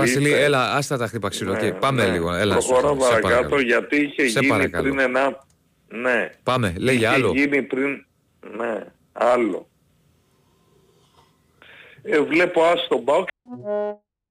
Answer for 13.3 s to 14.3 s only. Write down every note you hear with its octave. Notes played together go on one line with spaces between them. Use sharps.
B3
B2
G#3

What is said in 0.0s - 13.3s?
Βασίλη, ήρθε- έλα, άστα τα χτύπα ξύλο. Ναι, Οκ, πάμε ναι. λίγο. Έλα, Προχωρώ σου, σε παρακάτω παρακαλώ. γιατί είχε Σε γίνει παρακαλώ. πριν ένα... Ναι. Πάμε, λέγε είχε άλλο. γίνει πριν... Ναι. Άλλο. Ε, βλέπω άσο τον ΠΑΟΚ